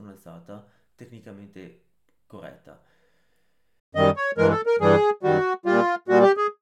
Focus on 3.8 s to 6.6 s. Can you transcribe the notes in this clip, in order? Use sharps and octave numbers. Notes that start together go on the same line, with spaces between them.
F#2 D#3 G3 D#5
C#5
G2 E3 G#3 A#4
A4
A#4
G2 E3 G3 G#4
F#2 D#3 G3 F#4
A#2 G3 F4
A#2 G3 F#4
G4
G#4